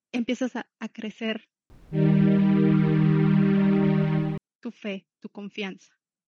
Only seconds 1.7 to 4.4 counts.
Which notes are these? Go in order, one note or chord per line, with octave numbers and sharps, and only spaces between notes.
D#3 G3